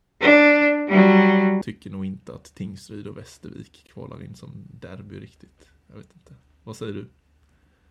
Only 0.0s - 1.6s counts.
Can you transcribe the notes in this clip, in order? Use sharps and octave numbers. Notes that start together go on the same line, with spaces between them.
D4
F#3 G3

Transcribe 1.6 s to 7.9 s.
tycker nog inte att Tingsryd och Västervik kvalar in som derby riktigt. Jag vet inte. Vad säger du?